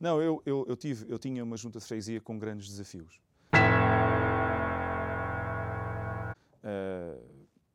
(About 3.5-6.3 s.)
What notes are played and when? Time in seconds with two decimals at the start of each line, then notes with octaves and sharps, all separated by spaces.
3.53 F1 A2 G#6 B6 E7